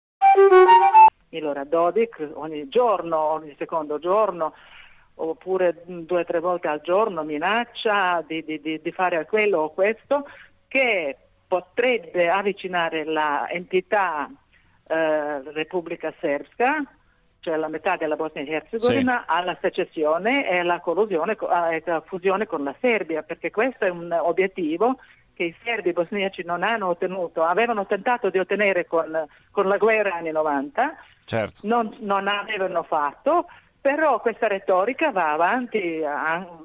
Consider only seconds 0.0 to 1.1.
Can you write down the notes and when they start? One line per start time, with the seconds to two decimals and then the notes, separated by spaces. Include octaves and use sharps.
0.22 G5
0.36 G4
0.50 F#4
0.67 A#5
0.80 G5
0.93 A5